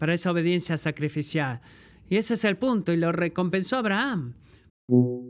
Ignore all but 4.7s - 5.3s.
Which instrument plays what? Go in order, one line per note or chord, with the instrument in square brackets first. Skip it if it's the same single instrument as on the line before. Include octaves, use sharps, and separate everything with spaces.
[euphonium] B2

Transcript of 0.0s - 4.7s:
para esa obediencia sacrificial. Y ese es el punto, y lo recompensó Abraham